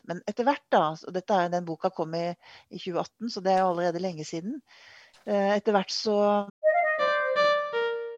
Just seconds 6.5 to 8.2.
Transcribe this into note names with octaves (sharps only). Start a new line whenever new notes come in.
D#5
F5
D#5
C5 D5
D5
A#4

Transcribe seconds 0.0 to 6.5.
Men etter hvert, da og dette er, Den boka kom i, i 2018, så det er allerede lenge siden. Eh, etter hvert så